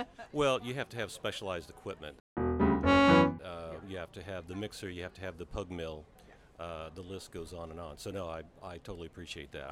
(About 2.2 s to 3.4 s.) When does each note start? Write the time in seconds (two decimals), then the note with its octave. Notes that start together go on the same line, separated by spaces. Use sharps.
2.37 E1
2.59 D2 C#3 G3
2.83 F#1 C#4
3.07 F#2 E3 B3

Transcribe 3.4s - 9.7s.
Uh, you have to have the mixer, you have to have the pug mill. Uh, the list goes on and on. So, no, I, I totally appreciate that.